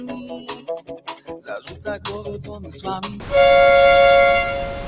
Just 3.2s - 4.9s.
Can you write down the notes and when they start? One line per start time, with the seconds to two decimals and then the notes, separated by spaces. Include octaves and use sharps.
3.31 C#5 F5